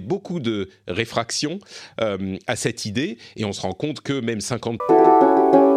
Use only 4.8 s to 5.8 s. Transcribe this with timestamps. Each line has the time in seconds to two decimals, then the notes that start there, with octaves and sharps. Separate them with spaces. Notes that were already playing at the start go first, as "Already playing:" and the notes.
Already playing: B4 D5
4.89 E4 F#4 A4
4.98 G4
5.04 F#4 A4
5.21 C#4 F#4
5.37 G4
5.53 C#4 G4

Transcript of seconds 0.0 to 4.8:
beaucoup de réfractions à cette idée et on se rend compte que même 50